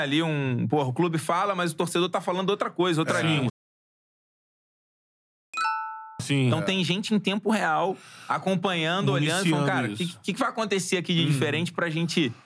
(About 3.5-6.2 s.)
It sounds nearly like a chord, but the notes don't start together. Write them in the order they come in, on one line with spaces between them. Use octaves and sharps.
D#7 E6 F#6 A5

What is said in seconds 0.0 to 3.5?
Ali um. Porra, o clube fala, mas o torcedor tá falando outra coisa, outra É, língua.